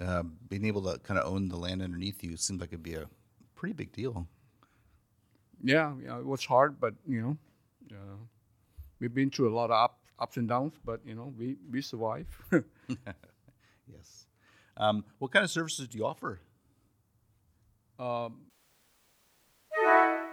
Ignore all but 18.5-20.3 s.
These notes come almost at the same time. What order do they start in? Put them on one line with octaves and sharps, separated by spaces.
D#5 A4 F#4 E4